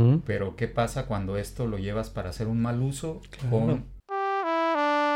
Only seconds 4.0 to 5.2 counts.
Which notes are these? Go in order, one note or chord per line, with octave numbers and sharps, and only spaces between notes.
G4
E4
D4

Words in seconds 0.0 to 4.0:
pero ¿qué pasa cuando esto lo llevas para hacer un mal uso con